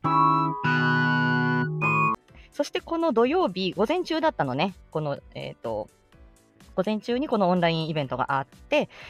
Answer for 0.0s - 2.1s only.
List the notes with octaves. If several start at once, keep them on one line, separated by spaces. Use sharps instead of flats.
D#3 C#4 E4 G#4 B5 C#6 E6
B2 D#3 F#4 F#6
A2 C6 C#6 D#7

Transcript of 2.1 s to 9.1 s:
そしてこの土曜日、午前中だったのね、この、えっ、ー、と、午前中にこのオンラインイベントがあって、